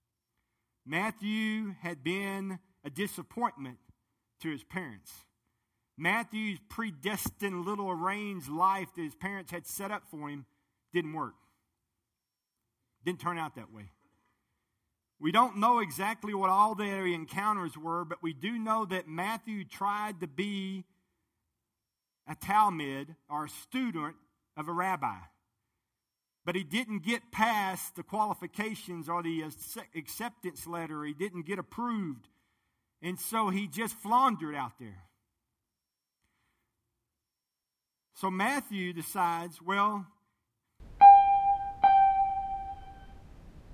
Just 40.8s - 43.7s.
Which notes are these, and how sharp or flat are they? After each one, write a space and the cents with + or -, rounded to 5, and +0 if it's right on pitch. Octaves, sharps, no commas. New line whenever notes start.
G5 +25
G5 -5